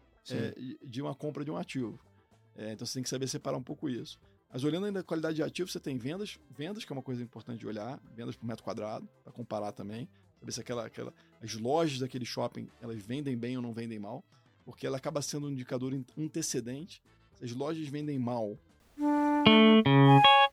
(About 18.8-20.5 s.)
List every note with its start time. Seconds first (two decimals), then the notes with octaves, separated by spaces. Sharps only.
18.98 D4
19.47 A3
19.86 C#3
20.07 G#5
20.24 C#5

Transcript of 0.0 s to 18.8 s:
é, de uma compra de um ativo. É, então você tem que saber separar um pouco isso. Mas olhando ainda a qualidade de ativo, você tem vendas, vendas que é uma coisa importante de olhar, vendas por metro quadrado, para comparar também, saber se aquela, aquela, as lojas daquele shopping elas vendem bem ou não vendem mal, porque ela acaba sendo um indicador antecedente. Se as lojas vendem mal,